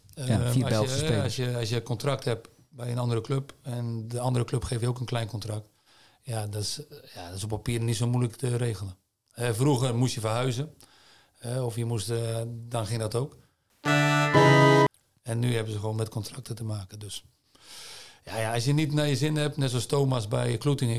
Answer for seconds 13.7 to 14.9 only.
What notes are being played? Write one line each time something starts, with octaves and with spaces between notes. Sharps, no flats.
D3 D4 E5
C#3 E3 D#4 G#4 D#5 B5